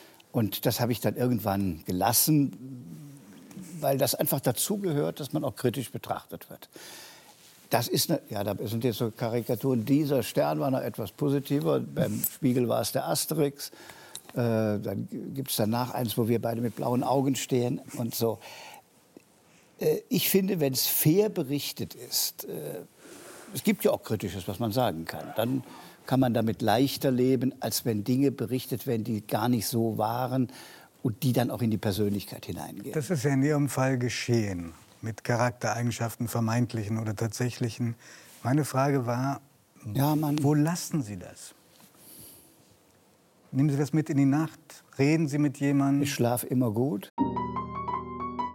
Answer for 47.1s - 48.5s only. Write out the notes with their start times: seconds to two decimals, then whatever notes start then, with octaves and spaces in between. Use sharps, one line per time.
47.18 E2 B2 G3 B3 A#5
47.36 B5
47.56 C6
47.75 C#6
47.88 B5
47.93 C6
48.20 C#6
48.39 B5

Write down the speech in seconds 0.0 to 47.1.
Und das habe ich dann irgendwann gelassen, weil das einfach dazugehört, dass man auch kritisch betrachtet wird. Das ist eine, ja, da sind jetzt so Karikaturen. Dieser Stern war noch etwas positiver. Beim Spiegel war es der Asterix. Äh, dann gibt es danach eins, wo wir beide mit blauen Augen stehen und so. Äh, ich finde, wenn es fair berichtet ist, äh, es gibt ja auch Kritisches, was man sagen kann, dann kann man damit leichter leben, als wenn Dinge berichtet werden, die gar nicht so waren und die dann auch in die Persönlichkeit hineingehen. Das ist ja in Ihrem Fall geschehen, mit Charaktereigenschaften, vermeintlichen oder tatsächlichen. Meine Frage war, Ja, wo lassen Sie das? Nehmen Sie das mit in die Nacht? Reden Sie mit jemandem? Ich schlafe immer gut.